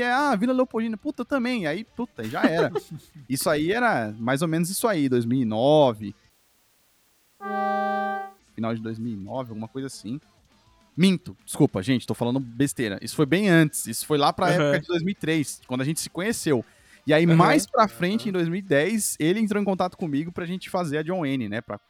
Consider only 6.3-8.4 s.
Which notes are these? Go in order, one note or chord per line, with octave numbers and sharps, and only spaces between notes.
G#3 G4